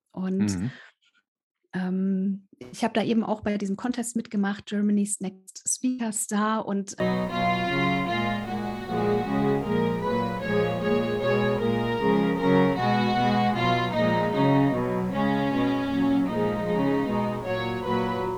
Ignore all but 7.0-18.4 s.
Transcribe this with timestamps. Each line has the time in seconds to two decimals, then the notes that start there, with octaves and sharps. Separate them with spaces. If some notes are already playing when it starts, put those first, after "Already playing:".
Already playing: B2 F#3 D#4
7.30 B2 F#3 F4
7.69 C#3 F#3
8.08 A#2 G#3 F4
8.47 A#2 G#3 F#4
8.86 A#2 F3 G#3
9.25 C#3 G#3
9.64 A#2 F3 G#3 A#4
10.03 A#2 F#3 B4
10.42 A#2 F3 G#3 C#5
10.81 A#2 G#3 C#5
11.20 B2 G#3 C#5
11.60 A#2 G#3 A#4
11.99 C#3 F3 G#3
12.38 C#3 F#3 A#4
12.76 B2 G#3 F#4
13.16 B2 G#3
13.55 B2 F#3 F4
13.94 A#2 F3 G#3 D#4
14.33 C#3 F#3 D#4
14.72 B2 F#3
15.11 C#3 G#3 C#4
15.51 B2 G#3
15.89 A#2 F#3
16.28 A#2 F3 G#3 D#4
16.68 C#3 G#3
17.06 B2 G#3
17.45 A#2 F#3 C#5
17.85 A#2 F#3 B4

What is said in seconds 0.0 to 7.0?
Und mhm. Ähm, ich habe da eben auch bei diesem Contest mitgemacht, Germany's Next Speaker Star, und